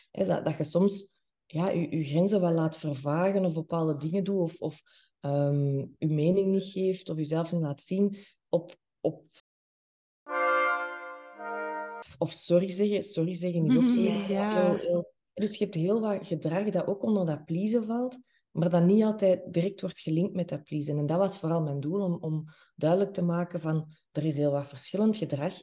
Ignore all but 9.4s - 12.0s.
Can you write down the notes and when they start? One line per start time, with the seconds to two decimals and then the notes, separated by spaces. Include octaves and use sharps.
10.29 D4 F4 C5 F5
11.36 G#3 D#4 A#4 F5